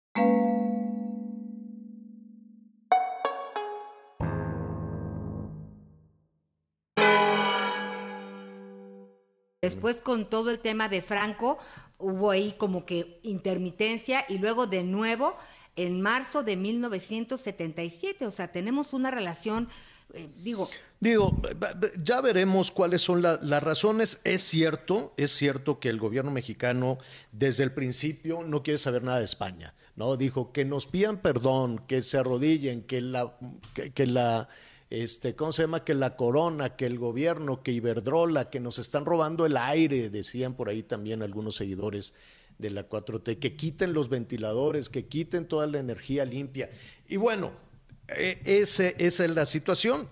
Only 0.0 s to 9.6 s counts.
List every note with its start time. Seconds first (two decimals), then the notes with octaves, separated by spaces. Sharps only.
0.15 G#3 A#3 C#4 B4 F5
2.92 F#5
3.25 C#5
3.56 G#4
4.20 G#1 E2
6.97 G3 B4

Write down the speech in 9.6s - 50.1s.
Después, con todo el tema de Franco, hubo ahí como que intermitencia y luego de nuevo en marzo de 1977. O sea, tenemos una relación, eh, digo, Digo, ya veremos cuáles son la- las razones. Es cierto, es cierto que el gobierno mexicano desde el principio no quiere saber nada de España, ¿no? Dijo que nos pidan perdón, que se arrodillen, que la, que, que la, este, ¿cómo se llama? Que la corona, que el gobierno, que Iberdrola, que nos están robando el aire, decían por ahí también algunos seguidores de la 4T, que quiten los ventiladores, que quiten toda la energía limpia. Y bueno, ese- esa es la situación.